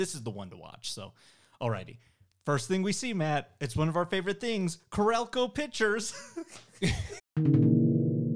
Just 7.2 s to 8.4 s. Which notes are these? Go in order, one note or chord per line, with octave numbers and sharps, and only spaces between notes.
D#3
C#3
A#2
E3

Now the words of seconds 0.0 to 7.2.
This is the one to watch. So, alrighty. First thing we see, Matt, it's one of our favorite things Carolco Pictures.